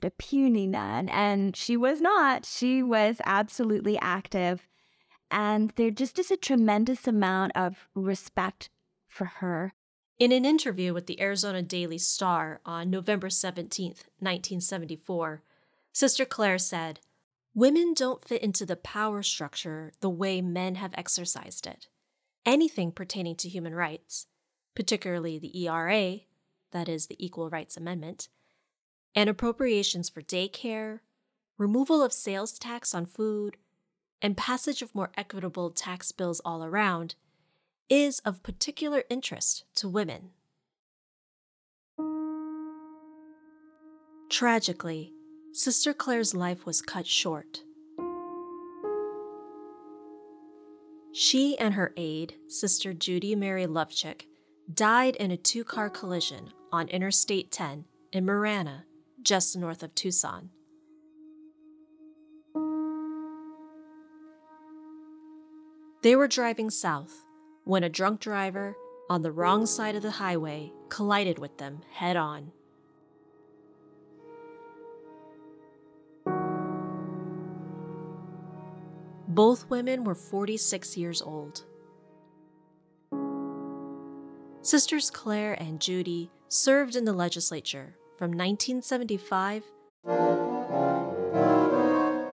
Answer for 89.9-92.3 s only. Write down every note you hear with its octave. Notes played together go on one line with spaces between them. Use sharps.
E2 F3 A#3 D4 F4
B3
C#3 E3 F3 G3 F4
F#2
A#2 D#3 F#3 E4 F4
B3 D#4 C5 C#5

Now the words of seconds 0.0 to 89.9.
a puny nun. And she was not. She was absolutely active. And there just is a tremendous amount of respect for her. In an interview with the Arizona Daily Star on November 17, 1974, Sister Clare said, Women don't fit into the power structure the way men have exercised it. Anything pertaining to human rights, particularly the ERA, that is, the Equal Rights Amendment, and appropriations for daycare, removal of sales tax on food, and passage of more equitable tax bills all around is of particular interest to women. Tragically, Sister Clare's life was cut short. She and her aide, Sister Judy Mary Lovchick, died in a two car collision on Interstate 10 in Marana, just north of Tucson. They were driving south when a drunk driver on the wrong side of the highway collided with them head on. Both women were 46 years old. Sisters Clare and Judy served in the legislature from 1975